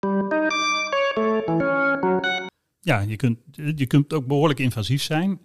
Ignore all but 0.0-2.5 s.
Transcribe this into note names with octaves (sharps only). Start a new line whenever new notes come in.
G3
D#4
D6
C#5
A3
E3
C#4
F#3
F#5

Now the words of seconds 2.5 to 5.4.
Ja, je kunt, je kunt ook behoorlijk invasief zijn.